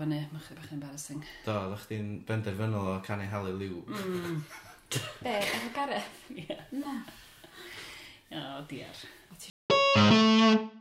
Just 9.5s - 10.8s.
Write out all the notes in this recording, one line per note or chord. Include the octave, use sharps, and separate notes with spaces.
C#5
G#2
A3